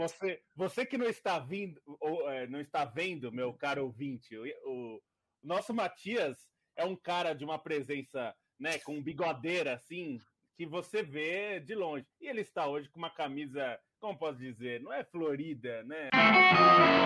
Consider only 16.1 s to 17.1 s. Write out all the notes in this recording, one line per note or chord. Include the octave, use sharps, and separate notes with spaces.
A3 C4
F#4
F2 D#5
F#2 E4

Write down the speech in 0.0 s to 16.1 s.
Você, você que não está vindo, ou, é, não está vendo, meu caro ouvinte, o, o, nosso Matias é um cara de uma presença, né, com bigodeira, assim, que você vê de longe. E ele está hoje com uma camisa, como posso dizer, não é florida, né?